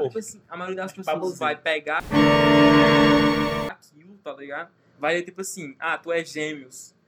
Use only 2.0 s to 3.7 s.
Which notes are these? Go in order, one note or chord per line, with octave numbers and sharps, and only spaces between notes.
E2 D3 A3 D4 A#4 C#6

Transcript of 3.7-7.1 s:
aquilo, tá ligado? Vai tipo assim, ah, tu é gêmeos.